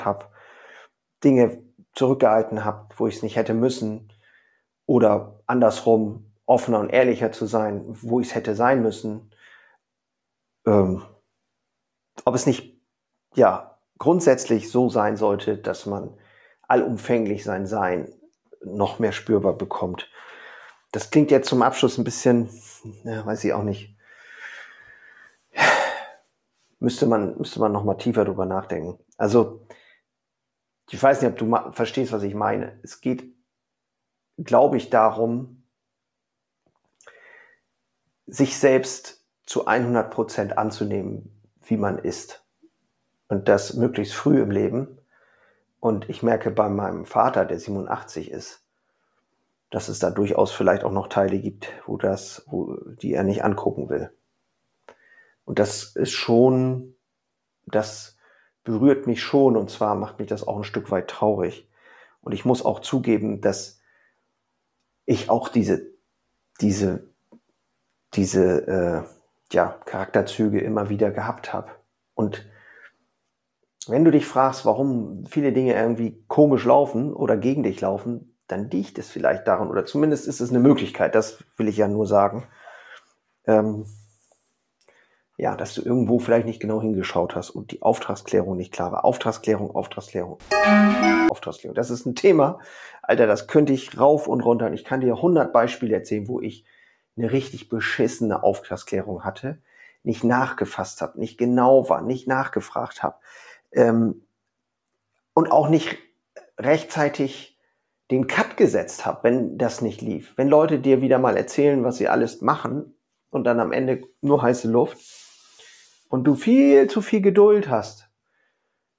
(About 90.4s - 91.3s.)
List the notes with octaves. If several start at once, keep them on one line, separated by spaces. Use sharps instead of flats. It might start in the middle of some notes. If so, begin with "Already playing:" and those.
G4 D#5 G#5
G#3
B3
E4 F5 F#5